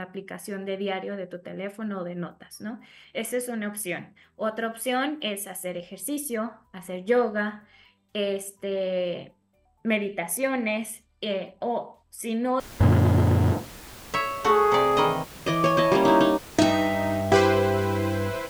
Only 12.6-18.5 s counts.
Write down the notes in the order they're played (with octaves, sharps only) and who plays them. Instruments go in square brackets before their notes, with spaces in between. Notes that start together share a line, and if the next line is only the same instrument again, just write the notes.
[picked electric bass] F#2 A#2 D3
[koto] C#5 E5
[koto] A3 F#4 [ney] G#4
[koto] C3 D5
D#3 E3 D#5
[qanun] E3 D5 D#5
C#5 G#5
E4 D#5 A5
G3 A#3 C#4
D#4 E4
D#4
[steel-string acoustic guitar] G2 E5 [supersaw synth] D#4
[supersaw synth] E4 B4 C5 [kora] G4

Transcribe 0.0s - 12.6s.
aplicación de diario de tu teléfono o de notas, ¿no? Esa es una opción. Otra opción es hacer ejercicio, hacer yoga, este, meditaciones eh, o si no